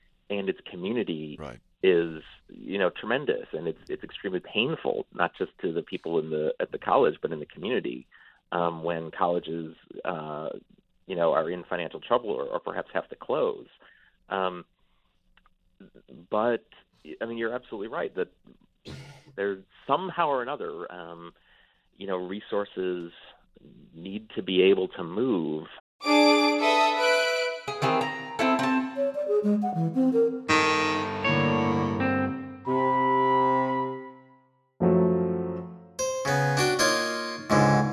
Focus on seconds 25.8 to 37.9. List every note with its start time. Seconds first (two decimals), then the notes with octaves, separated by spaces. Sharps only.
26.03 D4 G#4 D6 D7
26.60 A4 B4 E5 D#6
26.96 B4 E5 F#6 D7
27.68 G#4
27.82 D#3 E3 C4 G#4
28.01 A#5
28.39 C4 E4 A4
28.59 C4 A5
28.97 C#5
29.15 D5
29.28 G#4
29.43 G#3
29.62 F#5
29.74 E3
29.95 C4
30.13 A#4
30.49 G2 D#3 A4
31.24 A2 D3 A#3 C#5
32.00 C4
32.67 C3 B5
34.80 F#2 F3 F#3 A3
35.99 C5
36.25 C#3 B3
36.57 D4 F#4 G5
36.79 A#3 D#4 F4 C#5 C6
37.50 C#2 G#2 D3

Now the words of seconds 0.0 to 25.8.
and its community right is you know tremendous. And it's it's extremely painful not just to the people in the at the college but in the community um, when colleges uh, you know are in financial trouble or, or perhaps have to close. Um, but I mean you're absolutely right that there's somehow or another um, you know resources need to be able to move.